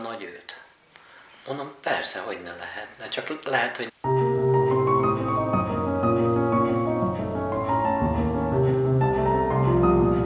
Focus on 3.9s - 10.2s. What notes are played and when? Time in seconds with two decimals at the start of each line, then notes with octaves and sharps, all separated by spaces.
4.04 C3 A#5
4.21 A#3
4.38 C3
4.54 A2 A#5
4.71 C4 C6
4.87 A2 C#6
5.03 A2 D#6
5.20 C4
5.28 C#6
5.37 D#4
5.53 F#2 D#6
5.69 A#3
5.86 C#4
6.03 A#2 D#6
6.19 A#3
6.36 C#4
6.52 A#2 C#6
6.70 C4
6.86 D#4
7.02 F#2
7.19 A3
7.35 C#4
7.52 A2 C6
7.69 C#4 A#5
7.85 A2 A5
8.01 D#2
8.18 A#3
8.34 C#4
8.52 C3
8.68 C4
8.85 C3
9.01 C2 A5
9.18 A3
9.26 A#5
9.34 C4
9.50 C2 C6
9.67 F3
9.83 C2 D#6
10.00 A#2